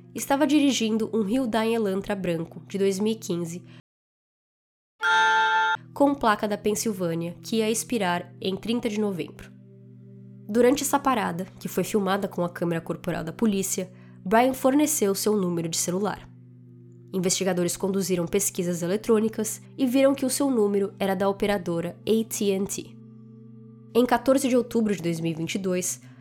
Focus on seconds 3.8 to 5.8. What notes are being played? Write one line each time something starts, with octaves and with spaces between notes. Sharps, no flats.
A4 F6 G6